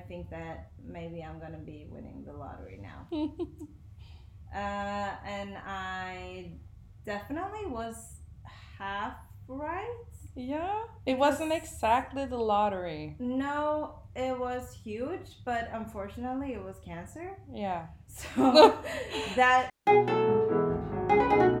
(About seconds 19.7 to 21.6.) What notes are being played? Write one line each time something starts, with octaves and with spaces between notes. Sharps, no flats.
B2 G#4
F#3 A3 E4 A4
G#2
E3 G#3 B3 E4
G#1
G#2 F#3
C#2 G#4
B4
B2 A3 D#4 G#4
F#4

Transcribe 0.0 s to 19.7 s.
think that maybe i'm going to be winning the lottery now uh, and i definitely was half right yeah. It wasn't exactly the lottery. no it was huge but unfortunately it was cancer Yeah. so that